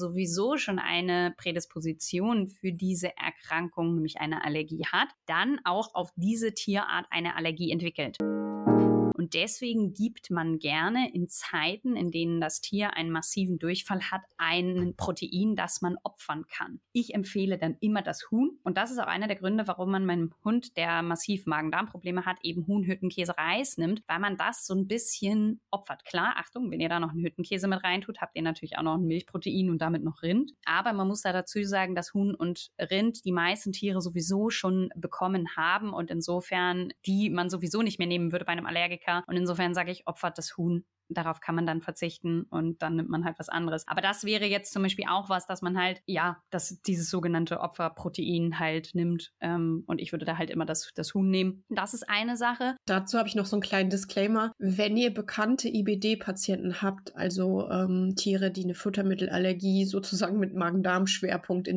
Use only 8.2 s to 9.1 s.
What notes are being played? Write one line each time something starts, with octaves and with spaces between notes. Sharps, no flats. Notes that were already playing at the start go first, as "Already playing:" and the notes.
Already playing: G#3 D#4 A#4 C#5
A#2 G3 A#3 D#4 G#4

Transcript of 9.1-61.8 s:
Und deswegen gibt man gerne in Zeiten, in denen das Tier einen massiven Durchfall hat, ein Protein, das man opfern kann. Ich empfehle dann immer das Huhn. Und das ist auch einer der Gründe, warum man meinem Hund, der massiv Magen-Darm-Probleme hat, eben Huhn, Hüttenkäse, Reis nimmt, weil man das so ein bisschen opfert. Klar, Achtung, wenn ihr da noch einen Hüttenkäse mit reintut, habt ihr natürlich auch noch ein Milchprotein und damit noch Rind. Aber man muss da dazu sagen, dass Huhn und Rind die meisten Tiere sowieso schon bekommen haben und insofern die man sowieso nicht mehr nehmen würde bei einem Allergiker. Und insofern sage ich, opfert das Huhn darauf kann man dann verzichten und dann nimmt man halt was anderes. Aber das wäre jetzt zum Beispiel auch was, dass man halt, ja, dass dieses sogenannte Opferprotein halt nimmt. Ähm, und ich würde da halt immer das, das Huhn nehmen. Das ist eine Sache. Dazu habe ich noch so einen kleinen Disclaimer. Wenn ihr bekannte IBD-Patienten habt, also ähm, Tiere, die eine Futtermittelallergie sozusagen mit Magen-Darm-Schwerpunkt in